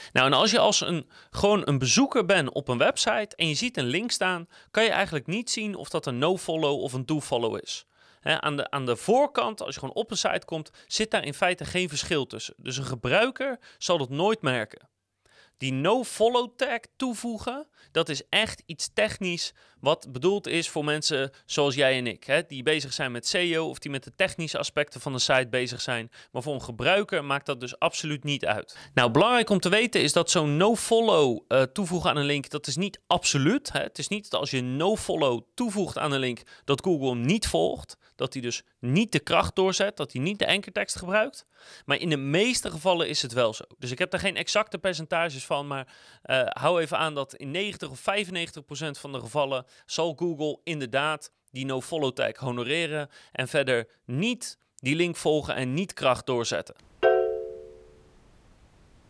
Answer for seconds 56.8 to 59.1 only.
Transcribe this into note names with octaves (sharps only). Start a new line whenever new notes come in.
F#4 A4 C5 E5 F#5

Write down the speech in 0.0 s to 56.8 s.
Nou, en als je als een, gewoon een bezoeker bent op een website en je ziet een link staan, kan je eigenlijk niet zien of dat een no-follow of een do-follow is. aan, de, aan de voorkant, als je gewoon op een site komt, zit daar in feite geen verschil tussen. Dus een gebruiker zal dat nooit merken. Die no-follow tag toevoegen, dat is echt iets technisch wat bedoeld is voor mensen zoals jij en ik. Hè, die bezig zijn met SEO of die met de technische aspecten van de site bezig zijn. Maar voor een gebruiker maakt dat dus absoluut niet uit. Nou, belangrijk om te weten is dat zo'n no-follow uh, toevoegen aan een link, dat is niet absoluut. Hè. Het is niet dat als je no-follow toevoegt aan een link, dat Google hem niet volgt. Dat hij dus niet de kracht doorzet, dat hij niet de ankertekst gebruikt. Maar in de meeste gevallen is het wel zo. Dus ik heb daar geen exacte percentages van, maar uh, hou even aan dat in 90 of 95 procent van de gevallen zal Google inderdaad die no-follow tag honoreren en verder niet die link volgen en niet kracht doorzetten.